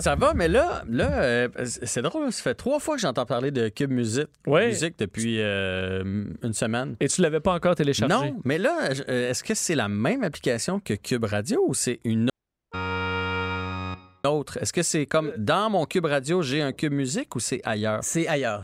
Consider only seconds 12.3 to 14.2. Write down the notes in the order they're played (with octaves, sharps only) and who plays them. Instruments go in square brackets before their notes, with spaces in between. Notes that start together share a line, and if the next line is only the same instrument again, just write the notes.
[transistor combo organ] F#2 D#6 [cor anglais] A#4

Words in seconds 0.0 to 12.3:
Ça va, mais là, là euh, c'est drôle, ça fait trois fois que j'entends parler de Cube Music, Ouais. musique depuis euh, une semaine. Et tu l'avais pas encore téléchargé? Non, mais là, est-ce que c'est la même application que Cube Radio ou c'est une